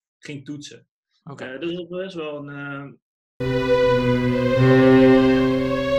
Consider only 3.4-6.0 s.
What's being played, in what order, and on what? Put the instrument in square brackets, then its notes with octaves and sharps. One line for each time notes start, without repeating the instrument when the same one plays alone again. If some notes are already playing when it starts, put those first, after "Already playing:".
Already playing: [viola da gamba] C3 [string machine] B4
[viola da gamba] B2
[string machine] C5
[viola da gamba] C3 [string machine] C#5
[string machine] C5
C#5
C#5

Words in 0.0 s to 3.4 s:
ging toetsen. Okay. Uh, dus dat was best wel een uh,